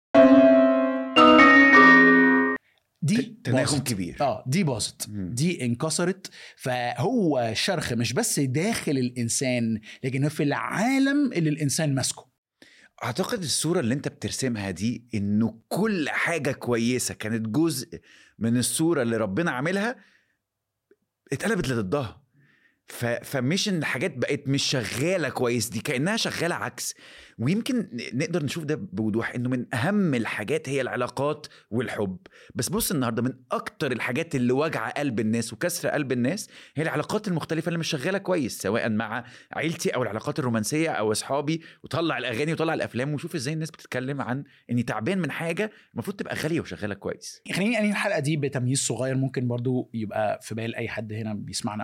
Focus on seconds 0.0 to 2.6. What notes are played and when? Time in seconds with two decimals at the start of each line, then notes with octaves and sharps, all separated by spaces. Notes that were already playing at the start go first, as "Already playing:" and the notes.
0.14 C4 C#4 E5
1.16 B3 D#4 D#6 E6 F7
1.38 C#4 A#6 C#7
1.73 F2 G#4 D6 A#6